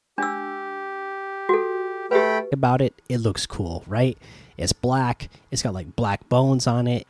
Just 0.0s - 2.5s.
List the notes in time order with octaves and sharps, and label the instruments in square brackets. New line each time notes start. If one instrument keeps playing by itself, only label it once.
[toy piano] D4 E6 [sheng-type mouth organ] G4
[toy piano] F#4 A4
[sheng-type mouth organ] A3 G5 B5 [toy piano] G4 B4